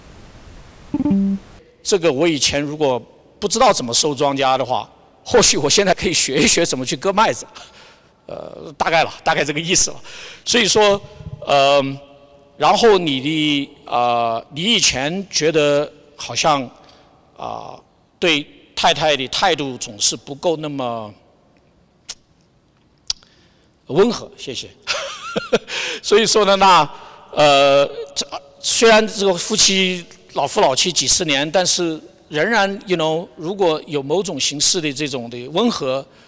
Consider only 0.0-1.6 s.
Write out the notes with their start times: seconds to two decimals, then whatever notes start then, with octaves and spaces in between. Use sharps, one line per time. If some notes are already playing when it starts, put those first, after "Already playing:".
0.94 D4
0.99 C4
1.05 D4
1.10 G3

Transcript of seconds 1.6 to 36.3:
这个我以前如果不知道怎么收庄稼的话，或许我现在可以学一学怎么去割麦子。”呃，大概了，大概这个意思了。所以说，呃，然后你的啊，你以前觉得。好像啊，对太太的态度总是不够那么温和，谢谢。所以说呢，那呃，这 虽然这个夫妻老夫老妻几十年，但是仍然，you know，如果有某种形式的这种的温和